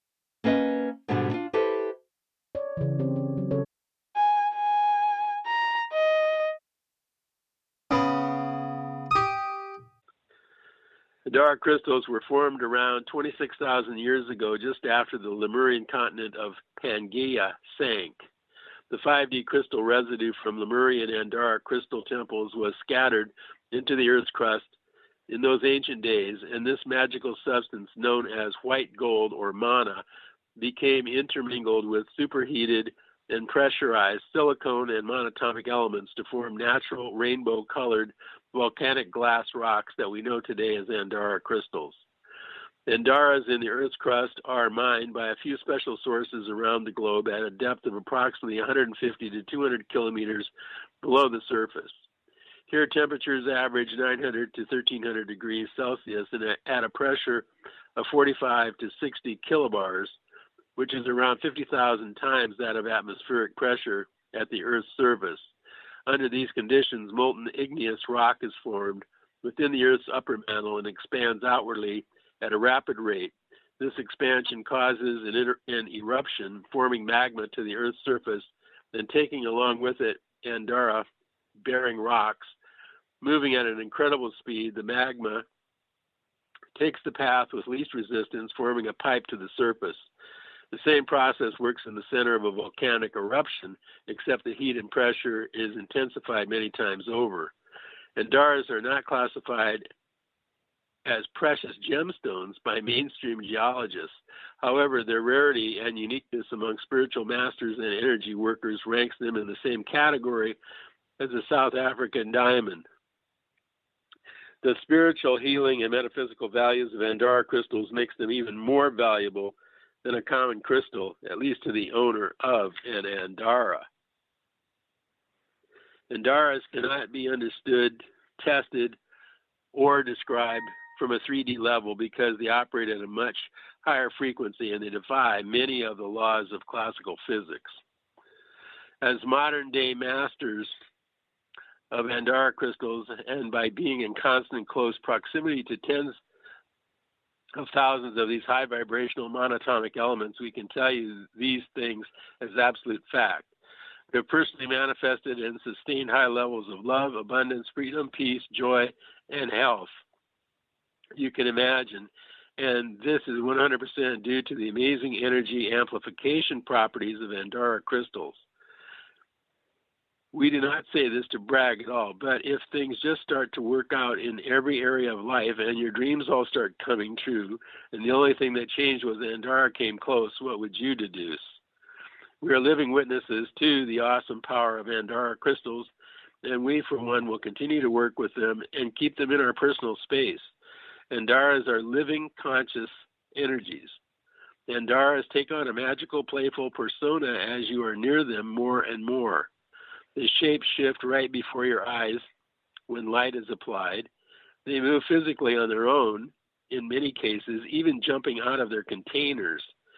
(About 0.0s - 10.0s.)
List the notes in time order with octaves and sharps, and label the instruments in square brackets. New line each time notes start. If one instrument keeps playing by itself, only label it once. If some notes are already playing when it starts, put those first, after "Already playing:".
[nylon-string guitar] A#3 C#4 B4 D#5
G#2 B2 D3 G3 D4
D4 F4
E4 G4 A4 B4 C5
[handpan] C#5 D5
C#3 E3
C4 G4 C5 C#5
C#5
F#3
C#3 C#4 A4 C#5
[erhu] G#5
G#5
A#5
D#5
[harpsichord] C#3 B3
G4 D#6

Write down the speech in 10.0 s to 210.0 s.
The dark crystals were formed around 26,000 years ago, just after the Lemurian continent of Pangaea sank. The 5D crystal residue from Lemurian and dark crystal temples was scattered into the Earth's crust in those ancient days, and this magical substance known as white gold or mana became intermingled with superheated and pressurized silicone and monatomic elements to form natural rainbow colored volcanic glass rocks that we know today as Andara crystals. Andaras in the Earth's crust are mined by a few special sources around the globe at a depth of approximately 150 to 200 kilometers below the surface. Here, temperatures average 900 to 1300 degrees Celsius and at a pressure of 45 to 60 kilobars, which is around 50,000 times that of atmospheric pressure at the Earth's surface. Under these conditions, molten igneous rock is formed within the Earth's upper mantle and expands outwardly at a rapid rate. This expansion causes an, inter- an eruption, forming magma to the Earth's surface, and taking along with it Andara bearing rocks moving at an incredible speed, the magma takes the path with least resistance, forming a pipe to the surface. The same process works in the center of a volcanic eruption, except the heat and pressure is intensified many times over. Andaras are not classified as precious gemstones by mainstream geologists. However, their rarity and uniqueness among spiritual masters and energy workers ranks them in the same category as the South African diamond. The spiritual healing and metaphysical values of Andara crystals makes them even more valuable than a common crystal, at least to the owner of an Andara. Andaras cannot be understood, tested, or described from a 3D level because they operate at a much higher frequency and they defy many of the laws of classical physics. As modern day masters of Andara crystals and by being in constant close proximity to tens of thousands of these high vibrational monatomic elements, we can tell you these things as absolute fact. They're personally manifested and sustained high levels of love, abundance, freedom, peace, joy, and health. You can imagine. And this is 100% due to the amazing energy amplification properties of Andara crystals. We do not say this to brag at all, but if things just start to work out in every area of life and your dreams all start coming true, and the only thing that changed was Andara came close, what would you deduce? We are living witnesses to the awesome power of Andara crystals, and we, for one, will continue to work with them and keep them in our personal space. Andaras are living conscious energies. Andaras take on a magical, playful persona as you are near them more and more. The shapes shift right before your eyes when light is applied. They move physically on their own, in many cases, even jumping out of their containers.